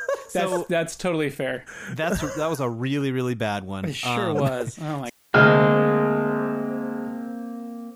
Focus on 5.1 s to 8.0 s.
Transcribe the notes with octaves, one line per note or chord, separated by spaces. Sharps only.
D2 G#3 A#3 C4 F6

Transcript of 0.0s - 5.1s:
That's So- that's totally fair. That's that was a really really bad one. It sure Um, was. Oh my god.